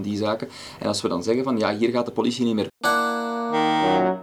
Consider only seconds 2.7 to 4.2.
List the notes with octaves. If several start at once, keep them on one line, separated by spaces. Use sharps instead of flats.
A#3 D4 E4 F#5
D#3
F#2 A#2 F#3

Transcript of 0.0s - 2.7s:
die zaken, en als we dan zeggen van ja, hier gaat de politie niet meer